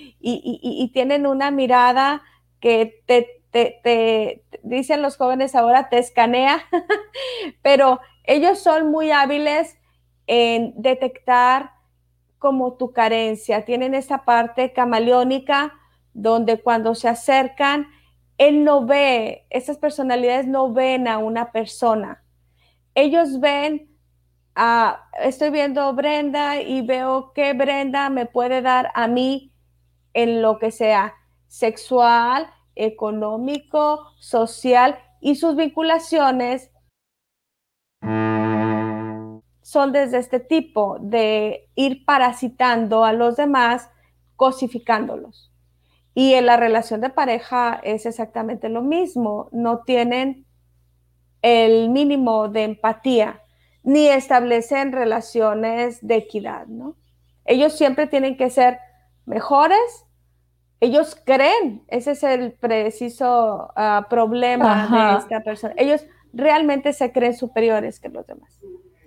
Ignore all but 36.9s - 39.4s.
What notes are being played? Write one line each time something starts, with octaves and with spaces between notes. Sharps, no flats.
A2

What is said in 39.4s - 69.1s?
son desde este tipo de ir parasitando a los demás, cosificándolos. Y en la relación de pareja es exactamente lo mismo, no tienen el mínimo de empatía ni establecen relaciones de equidad, ¿no? Ellos siempre tienen que ser mejores, ellos creen, ese es el preciso ah, problema de esta persona, ellos realmente se creen superiores que los demás.